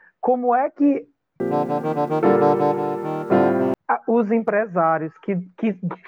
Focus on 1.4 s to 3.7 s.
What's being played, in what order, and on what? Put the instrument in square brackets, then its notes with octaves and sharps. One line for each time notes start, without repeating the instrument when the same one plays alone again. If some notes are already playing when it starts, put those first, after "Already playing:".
Already playing: [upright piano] A#2 F3 C4 G4
[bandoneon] D3
D3
D#3
D3
D#3
[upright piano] A#2 G3 A#3 F4 A4 [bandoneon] D3
[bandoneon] D3
D3
D3
D#3
[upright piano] A2 G3 C4 F4 [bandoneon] D3
[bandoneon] C3